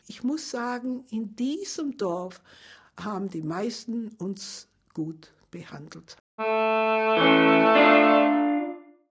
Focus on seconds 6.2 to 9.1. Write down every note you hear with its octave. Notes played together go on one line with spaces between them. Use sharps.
A3
E3 C#4
D4 F4 D5